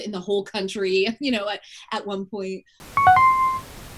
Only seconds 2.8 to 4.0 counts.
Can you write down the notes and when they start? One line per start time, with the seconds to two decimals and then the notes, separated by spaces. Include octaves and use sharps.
2.97 C#6
3.07 F#5
3.16 C6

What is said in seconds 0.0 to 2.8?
in the whole country you know at, at one point